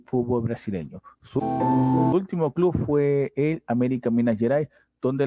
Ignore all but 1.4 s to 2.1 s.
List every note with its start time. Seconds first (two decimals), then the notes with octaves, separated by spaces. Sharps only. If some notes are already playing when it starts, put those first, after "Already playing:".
Already playing: C3 E3 A3 G5
1.60 C3 A5
1.93 E3 A3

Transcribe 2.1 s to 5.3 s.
último club fue el América Minas Gerais, donde